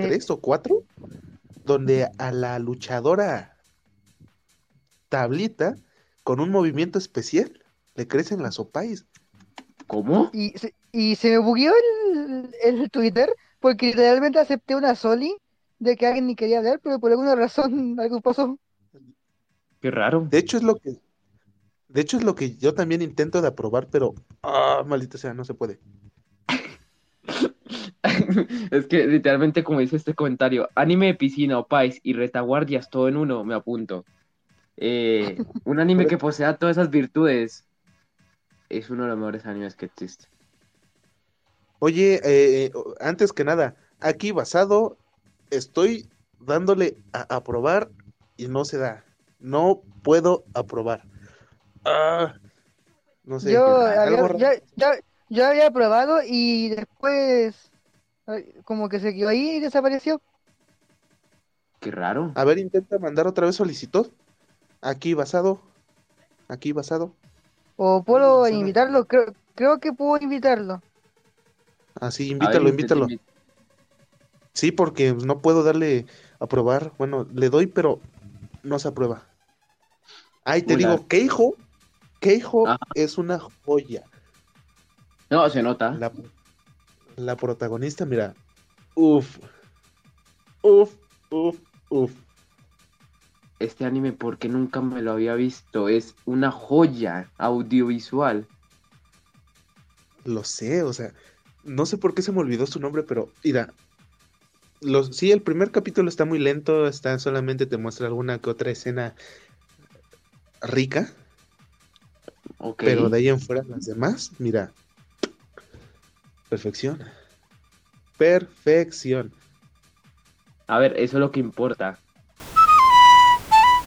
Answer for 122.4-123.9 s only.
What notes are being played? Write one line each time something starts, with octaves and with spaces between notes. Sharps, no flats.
E6
D#6
C6
B5
A5
B5